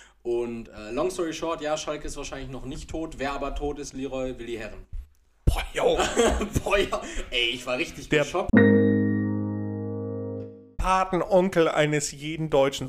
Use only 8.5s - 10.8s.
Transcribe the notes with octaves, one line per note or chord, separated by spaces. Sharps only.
G#2 C4 A#4 A#6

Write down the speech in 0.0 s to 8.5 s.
Und äh, long story short, ja, Schalke ist wahrscheinlich noch nicht tot. Wer aber tot ist, Leroy Willi Herren. Boah, yo. Boah, ja, ey, ich war richtig Der geschockt.